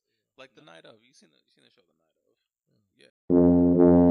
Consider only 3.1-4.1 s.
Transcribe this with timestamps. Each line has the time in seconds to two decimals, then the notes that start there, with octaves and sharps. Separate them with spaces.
3.29 F2
3.75 F2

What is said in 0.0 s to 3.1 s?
Yeah. Like the No. night of, you seen the you seen the show the night of? Yeah.